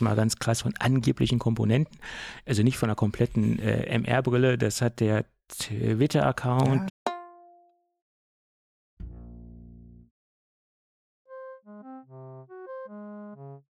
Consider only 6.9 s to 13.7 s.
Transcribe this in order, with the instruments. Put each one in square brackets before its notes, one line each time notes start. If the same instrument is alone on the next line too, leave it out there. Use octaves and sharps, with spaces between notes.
[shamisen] F4
[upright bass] A#1 F2
[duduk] C5
G#3
C4
C3
F#4
C5
G#3
C#3